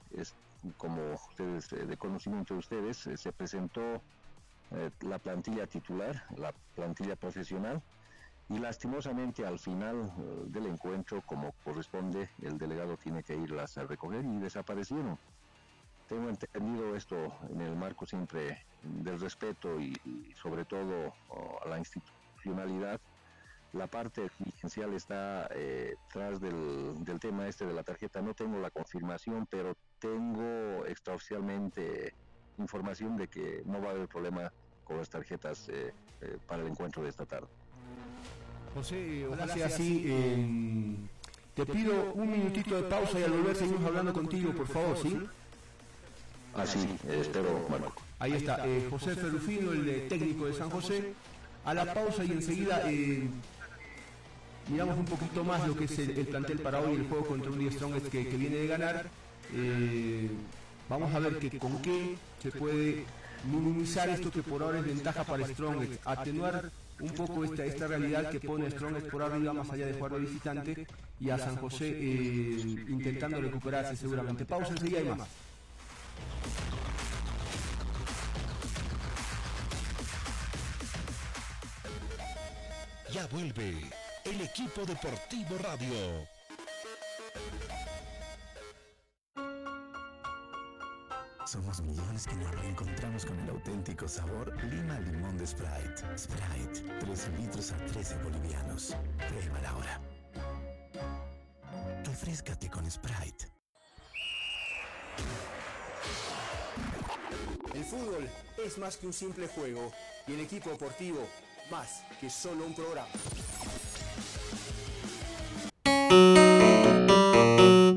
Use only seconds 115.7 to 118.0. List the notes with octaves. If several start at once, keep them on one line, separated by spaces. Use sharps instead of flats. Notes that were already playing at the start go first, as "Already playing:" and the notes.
C#4
F#3
D#4
A2
B1
G3
A#2
F#3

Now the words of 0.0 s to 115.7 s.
es como ustedes, de conocimiento de ustedes, se presentó la plantilla titular, la plantilla profesional, y lastimosamente al final eh, del encuentro, como corresponde, el delegado tiene que irlas a recoger y desaparecieron. Tengo entendido esto en el marco siempre del respeto y, sobre todo oh, a la institucionalidad. la parte dirigencial está eh, tras del, del, tema este de la tarjeta. No tengo la confirmación, pero tengo extraoficialmente información de que no va a haber problema con las tarjetas eh, eh, para el encuentro de esta tarde. José, ojalá sea así. te pido un minutito de pausa y al volver seguimos hablando contigo, por favor, ¿sí? Así, ah, espero, bueno. Ahí está, José Ferrufino, el técnico de San José. A la pausa y enseguida miramos un poquito más lo que es el, plantel para hoy, el juego contra un Strongest que, que viene de ganar. Eh, vamos a ver que, con qué se puede minimizar esto que por ahora es ventaja para Strongest, atenuar un poco esta, esta realidad que pone Strongest por arriba más allá de jugar de visitante y a San José eh, intentando recuperarse seguramente. Pausa enseguida y más. Ya vuelve el equipo deportivo radio. Somos millones que nos reencontramos con el auténtico sabor Lima Limón de Sprite. Sprite, 13 litros a 13 bolivianos. Prueba ahora. Refrescate con Sprite. El fútbol es más que un simple juego y el equipo deportivo más que solo un programa.